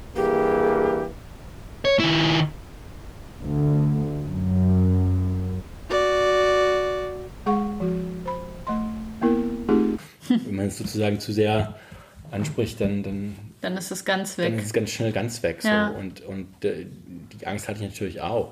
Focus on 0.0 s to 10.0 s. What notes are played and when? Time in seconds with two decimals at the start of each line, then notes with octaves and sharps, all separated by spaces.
0.16 G2 E3 A#3 G4 G#4
1.85 C#5
1.99 D#3 E4
3.43 D2
4.26 F#2
5.90 F#4 D5
7.46 G#3 G#4 F#5 C#6
7.80 F3 F#4
8.25 C5 B5
8.67 A3 D#5 C6
9.21 A#3 B3 E4 A#4
9.69 A3 C4 D#4 F4 G4 G#4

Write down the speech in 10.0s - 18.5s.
Wenn man es sozusagen zu sehr anspricht, dann, dann, Dann ist es ganz dann weg. ist es ganz schnell ganz weg. Ja. So. Und, und äh, die Angst hatte ich natürlich auch.